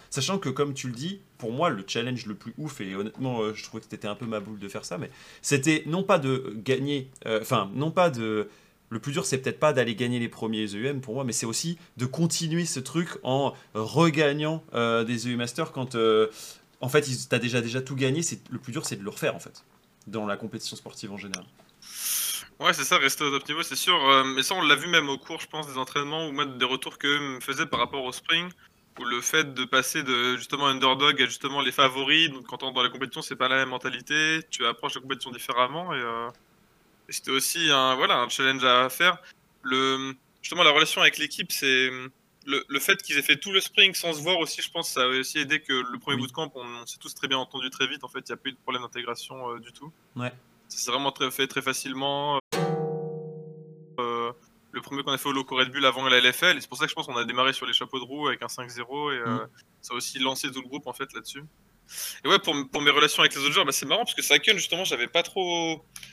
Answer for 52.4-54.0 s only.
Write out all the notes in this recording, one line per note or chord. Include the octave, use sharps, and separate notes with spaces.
D#3 E3 F#3 F#4 G4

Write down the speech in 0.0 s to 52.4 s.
Sachant que, comme tu le dis, pour moi, le challenge le plus ouf, et honnêtement, je trouvais que c'était un peu ma boule de faire ça, mais c'était non pas de gagner, enfin, non pas de le plus dur, c'est peut-être pas d'aller gagner les premiers EUM pour moi, mais c'est aussi de continuer ce truc en regagnant euh, des EU Masters quand euh, en fait tu as déjà, déjà tout gagné. Le plus dur, c'est de le refaire en fait, dans la compétition sportive en général. Ouais, c'est ça, rester au top niveau, c'est sûr. Euh, mais ça, on l'a vu même au cours, je pense, des entraînements ou même des retours qu'eux me faisaient par rapport au spring, où le fait de passer de justement underdog à justement les favoris, donc quand on dans la compétition, c'est pas la même mentalité, tu approches la compétition différemment et c'était aussi un, voilà, un challenge à faire. Le, justement, la relation avec l'équipe, c'est le, le, fait qu'ils aient fait tout le spring sans se voir aussi, je pense, ça a aussi aidé que le premier bootcamp, on, on s'est tous très bien entendu très vite. En fait, il n'y a pas eu de problème d'intégration euh, du tout. Ouais. Ça s'est vraiment très, fait très facilement.